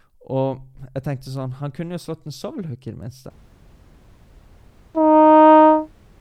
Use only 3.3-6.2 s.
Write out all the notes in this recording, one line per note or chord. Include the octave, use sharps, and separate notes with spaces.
D#4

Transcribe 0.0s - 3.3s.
Og jeg tenkte sånn Han kunne jo slått en shovelhook i det minste.